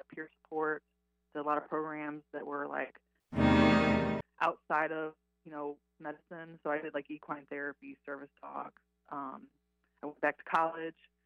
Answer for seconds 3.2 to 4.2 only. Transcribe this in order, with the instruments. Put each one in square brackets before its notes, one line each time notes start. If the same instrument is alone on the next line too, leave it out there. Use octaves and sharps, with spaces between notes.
[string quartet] E2 C3 D#3 G3 D#4 [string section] A3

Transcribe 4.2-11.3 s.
outside of, you know, medicine. So I did like equine therapy, service dogs. Um, I went back to college.